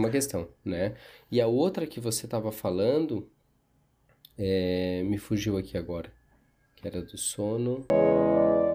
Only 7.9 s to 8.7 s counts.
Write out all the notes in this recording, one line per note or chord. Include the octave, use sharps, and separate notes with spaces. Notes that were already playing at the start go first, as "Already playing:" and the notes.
Already playing: E2 C#3 E3 G#3 C#5
D5